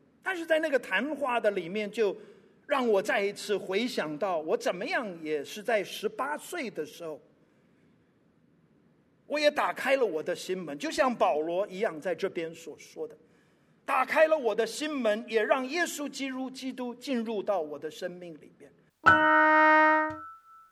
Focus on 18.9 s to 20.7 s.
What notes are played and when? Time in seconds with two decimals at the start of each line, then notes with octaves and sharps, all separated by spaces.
19.06 D#4 E6 F#6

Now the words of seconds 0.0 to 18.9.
但是在那个谈话的里面，就让我再一次回想到，我怎么样也是在十八岁的时候，我也打开了我的心门，就像保罗一样，在这边所说的。打开了我的心门，也让耶稣基督基督进入到我的生命里边。